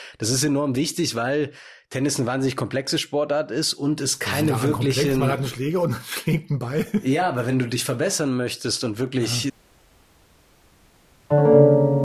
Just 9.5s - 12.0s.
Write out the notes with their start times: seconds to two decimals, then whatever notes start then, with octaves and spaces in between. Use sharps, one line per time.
11.30 D3
11.37 C#4
11.45 A#3
11.52 C#3